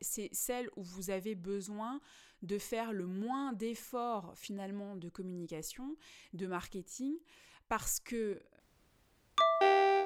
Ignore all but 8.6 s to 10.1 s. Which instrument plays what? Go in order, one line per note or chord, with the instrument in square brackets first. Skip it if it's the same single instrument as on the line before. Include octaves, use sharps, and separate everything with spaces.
[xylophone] E5 D6
[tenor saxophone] G4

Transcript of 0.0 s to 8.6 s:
C'est celle où vous avez besoin de faire le moins d'efforts finalement de communication, de marketing, parce que